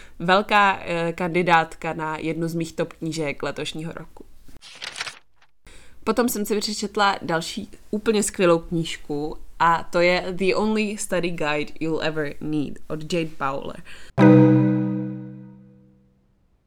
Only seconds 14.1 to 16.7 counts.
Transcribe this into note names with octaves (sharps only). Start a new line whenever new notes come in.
C3 G3 D#4 B4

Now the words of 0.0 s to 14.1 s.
velká e, kandidátka na jednu z mých top knížek letošního roku. Potom jsem si přečetla další úplně skvělou knížku a to je The Only Study Guide You'll Ever Need od Jade Powler.